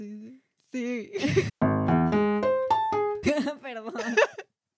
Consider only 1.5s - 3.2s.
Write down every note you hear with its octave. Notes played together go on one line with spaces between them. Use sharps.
G#1
E2
G#3
C5
A5
G#4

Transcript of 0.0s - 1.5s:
¿cómo se dice? Sí.